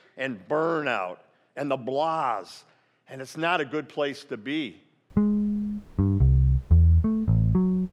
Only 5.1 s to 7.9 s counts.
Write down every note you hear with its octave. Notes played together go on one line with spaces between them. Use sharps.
G#3
G2
C2
E2
A3
A1
F#3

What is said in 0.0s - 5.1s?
and burnout and the blahs and it's not a good place to be.